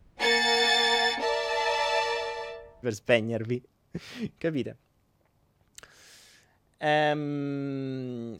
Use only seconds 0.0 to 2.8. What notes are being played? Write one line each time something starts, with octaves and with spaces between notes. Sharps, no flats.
A#3 F#5 G#5 A6 C#7
A#4 D5 E5 A5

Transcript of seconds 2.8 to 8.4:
per spegnervi. Capite? Um,